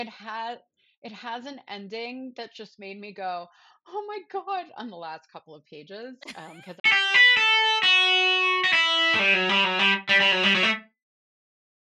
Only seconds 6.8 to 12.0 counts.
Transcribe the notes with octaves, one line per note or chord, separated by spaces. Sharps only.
A4
G4
B4
A4
F#4
F#4
E4
A3
G3
F#3
G3
F#3
G3
G3
G3
F#3
G3
F#3
A3